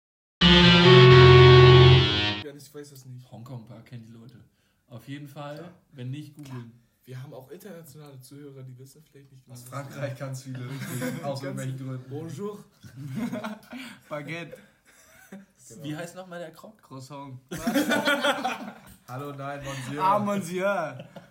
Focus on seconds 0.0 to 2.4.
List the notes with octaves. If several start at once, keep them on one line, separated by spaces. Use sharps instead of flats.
C2 D3 F3
B2 G3
D2 C3 F#4 A4
F2 G#2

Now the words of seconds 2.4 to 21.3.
Ja, ich weiß das nicht. Hongkong Bar kennen die Leute. Auf jeden Fall, wenn nicht googeln. Wir haben auch internationale Zuhörer, die wissen vielleicht nicht genau. Aus Frankreich ganz viele, richtig. Aus irgendwelchen Gründen. Bonjour. Baguette, Wie heißt nochmal der Krog? Croissant. Hallo, nein, Monsieur. Ah, Monsieur.